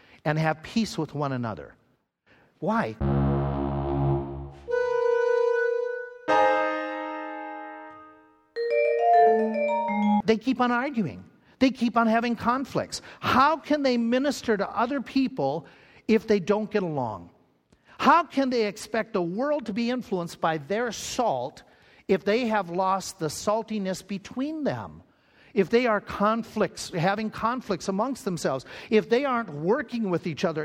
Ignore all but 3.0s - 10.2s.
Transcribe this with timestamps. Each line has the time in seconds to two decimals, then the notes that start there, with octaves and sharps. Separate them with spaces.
3.01 C#2
4.70 A#4 B4
6.28 D#4 A4 C5 D#5 G#5 A#5
8.56 A#4
8.71 D5
8.85 D#5
8.99 F5
9.13 A4
9.26 A3
9.39 D#5
9.54 D5
9.68 A#5
9.88 G#3
10.02 G#5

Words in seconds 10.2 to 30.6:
They keep on arguing. They keep on having conflicts. How can they minister to other people if they don't get along? How can they expect the world to be influenced by their salt if they have lost the saltiness between them? If they are conflicts, having conflicts amongst themselves, if they aren't working with each other,